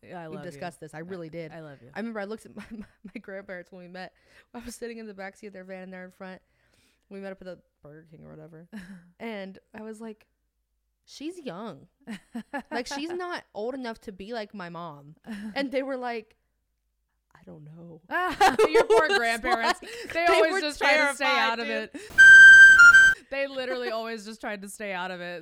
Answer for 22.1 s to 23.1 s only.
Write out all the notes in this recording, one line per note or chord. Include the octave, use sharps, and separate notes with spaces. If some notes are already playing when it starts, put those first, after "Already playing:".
G6
F6
G6